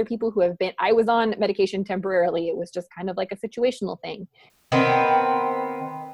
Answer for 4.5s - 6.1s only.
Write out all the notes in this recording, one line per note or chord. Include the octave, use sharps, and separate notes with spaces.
D#3 B3 C4